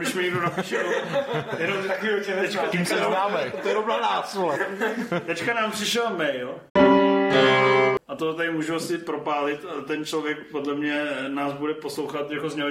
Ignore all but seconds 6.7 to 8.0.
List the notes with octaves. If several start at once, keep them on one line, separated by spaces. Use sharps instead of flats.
G3 C#4
C3 G#3